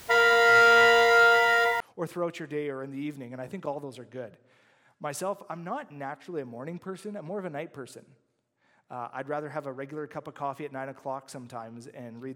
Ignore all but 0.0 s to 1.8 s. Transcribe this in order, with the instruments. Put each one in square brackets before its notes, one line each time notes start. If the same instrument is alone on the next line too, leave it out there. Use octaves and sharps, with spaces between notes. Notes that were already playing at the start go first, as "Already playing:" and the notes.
[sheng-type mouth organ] A#4 F5 B5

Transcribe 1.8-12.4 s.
or throughout your day or in the evening, and I think all those are good. Myself, I'm not naturally a morning person, I'm more of a night person. Uh, I'd rather have a regular cup of coffee at nine o'clock sometimes and read